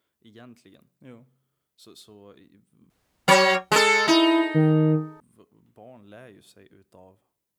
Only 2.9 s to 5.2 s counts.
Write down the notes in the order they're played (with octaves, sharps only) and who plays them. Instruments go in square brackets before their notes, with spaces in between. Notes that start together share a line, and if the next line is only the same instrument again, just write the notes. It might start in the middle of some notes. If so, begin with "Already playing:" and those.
[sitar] F#3 C#5
G#3 A4
[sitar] D#4 [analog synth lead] E4
[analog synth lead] D#3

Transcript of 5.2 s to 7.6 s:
barn lär ju sig utav,